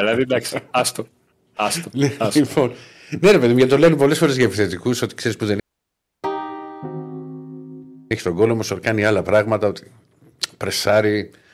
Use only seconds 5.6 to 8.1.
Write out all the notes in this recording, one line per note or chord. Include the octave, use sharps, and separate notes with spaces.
D#4 G4
D#3 C4 F#4